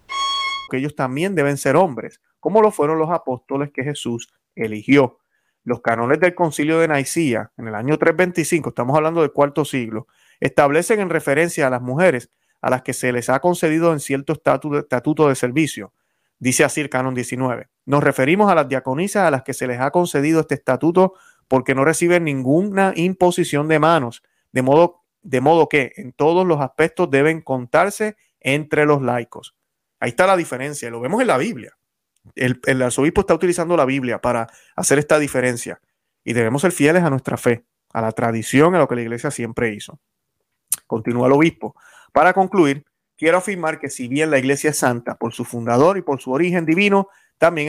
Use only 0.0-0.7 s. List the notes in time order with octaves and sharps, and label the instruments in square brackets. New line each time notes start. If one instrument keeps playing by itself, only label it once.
[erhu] C#6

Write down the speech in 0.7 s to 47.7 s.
que ellos también deben ser hombres, como lo fueron los apóstoles que Jesús eligió los canones del concilio de Nicía, en el año 325, estamos hablando del cuarto siglo, establecen en referencia a las mujeres a las que se les ha concedido en cierto estatuto de servicio. Dice así el canon 19. Nos referimos a las diaconisas a las que se les ha concedido este estatuto porque no reciben ninguna imposición de manos, de modo, de modo que en todos los aspectos deben contarse entre los laicos. Ahí está la diferencia, lo vemos en la Biblia. El, arzobispo está utilizando la Biblia para hacer esta diferencia y debemos ser fieles a nuestra fe, a la tradición, a lo que la iglesia siempre hizo. Continúa el obispo. Para concluir, quiero afirmar que si bien la iglesia es santa por su fundador y por su origen divino, también